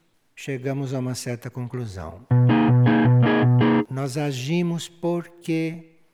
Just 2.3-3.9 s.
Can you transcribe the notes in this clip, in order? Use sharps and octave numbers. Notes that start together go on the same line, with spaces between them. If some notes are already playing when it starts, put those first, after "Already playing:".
B2
A#3 D#4 G#4
B2
A#3 D#4 G#4
B2
A#3 D#4 G#4
B2
A#3 D#4 G#4